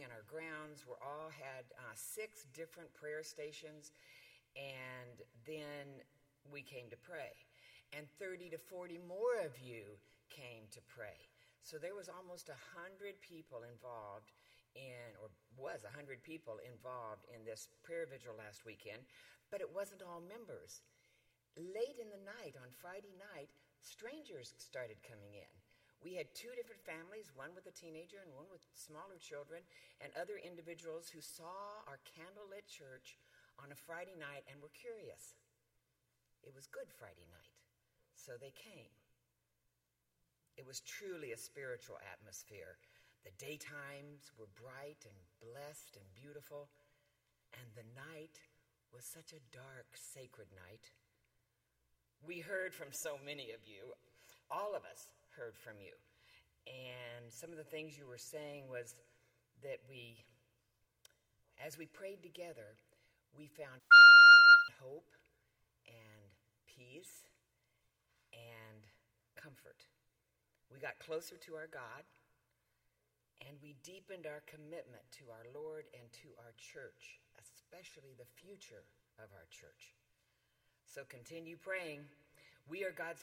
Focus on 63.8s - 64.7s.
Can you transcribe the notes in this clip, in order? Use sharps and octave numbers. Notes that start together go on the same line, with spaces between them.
F6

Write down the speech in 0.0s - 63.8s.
and our grounds were all had uh, six different prayer stations, and then we came to pray, and 30 to 40 more of you came to pray. So there was almost a hundred people involved in, or was a hundred people involved in this prayer vigil last weekend, but it wasn't all members. Late in the night, on Friday night, strangers started coming in. We had two different families, one with a teenager and one with smaller children, and other individuals who saw our candlelit church on a Friday night and were curious. It was Good Friday night, so they came. It was truly a spiritual atmosphere. The daytimes were bright and blessed and beautiful, and the night was such a dark, sacred night. We heard from so many of you, all of us heard from you. And some of the things you were saying was that we, as we prayed together, we found